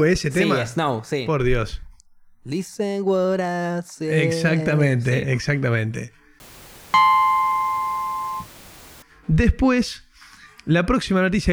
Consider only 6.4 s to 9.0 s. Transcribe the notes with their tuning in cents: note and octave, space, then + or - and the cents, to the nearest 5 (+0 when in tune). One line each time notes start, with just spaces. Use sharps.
A5 -30 C6 +0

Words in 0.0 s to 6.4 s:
ese Sí, tema. Snow, sí. Por Dios. Listen what I say. Exactamente, Sí. exactamente.